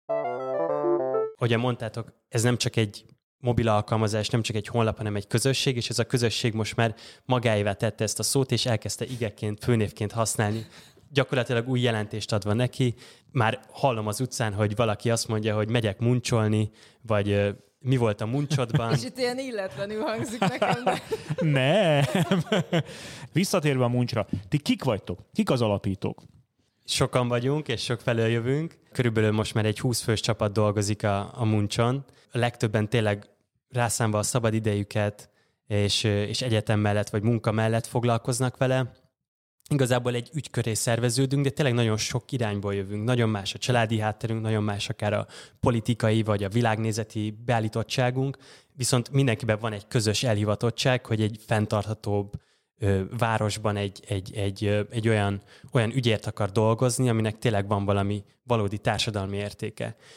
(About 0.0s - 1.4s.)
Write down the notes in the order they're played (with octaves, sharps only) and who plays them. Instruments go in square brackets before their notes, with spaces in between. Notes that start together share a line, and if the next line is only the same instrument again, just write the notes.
[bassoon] D3 [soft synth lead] E5
[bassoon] B2 [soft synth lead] F5
[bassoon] C3 [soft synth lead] E5
[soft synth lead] D5
[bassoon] E3
[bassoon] D3 [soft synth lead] C5
[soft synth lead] F4
[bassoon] C3
[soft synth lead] A4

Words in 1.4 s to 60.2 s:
ahogyan mondtátok, ez nem csak egy mobil alkalmazás, nem csak egy honlap, hanem egy közösség, és ez a közösség most már magáévá tette ezt a szót, és elkezdte igeként, főnévként használni gyakorlatilag új jelentést adva neki. Már hallom az utcán, hogy valaki azt mondja, hogy megyek muncsolni, vagy mi volt a muncsodban. És itt ilyen illetlenül hangzik nekem. De... Nem. Visszatérve a muncsra, ti kik vagytok? Kik az alapítók? Sokan vagyunk, és sok felől jövünk. Körülbelül most már egy 20 fős csapat dolgozik a, a muncson. A legtöbben tényleg rászámva a szabad idejüket, és, és egyetem mellett, vagy munka mellett foglalkoznak vele igazából egy ügyköré szerveződünk, de tényleg nagyon sok irányból jövünk. Nagyon más a családi hátterünk, nagyon más akár a politikai vagy a világnézeti beállítottságunk, viszont mindenkiben van egy közös elhivatottság, hogy egy fenntarthatóbb ö, városban egy, egy, egy, ö, egy olyan, olyan ügyért akar dolgozni, aminek tényleg van valami valódi társadalmi értéke.